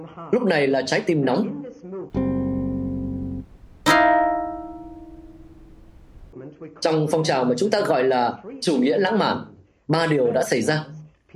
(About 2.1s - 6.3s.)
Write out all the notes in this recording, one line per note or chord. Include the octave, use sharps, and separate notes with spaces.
F#1 G3 C4
D#4 E4 D#5 F5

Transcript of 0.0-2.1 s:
Lúc này là trái tim nóng.